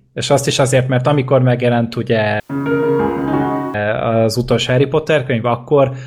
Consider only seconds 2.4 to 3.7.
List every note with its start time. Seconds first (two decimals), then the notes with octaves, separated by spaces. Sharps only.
2.49 C#3
2.66 C#3 A#4
2.82 C#3
2.99 C#2 G#4
3.16 C#3
3.28 D#4
3.33 C#3 F#4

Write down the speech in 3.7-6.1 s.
az utolsó Harry Potter könyv, akkor